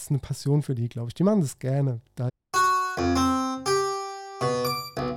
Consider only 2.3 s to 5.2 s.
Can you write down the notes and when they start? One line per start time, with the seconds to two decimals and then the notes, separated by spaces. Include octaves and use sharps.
2.54 F#4
2.97 F2
3.16 C4
3.66 G4
4.41 B2
4.65 D6
4.97 B1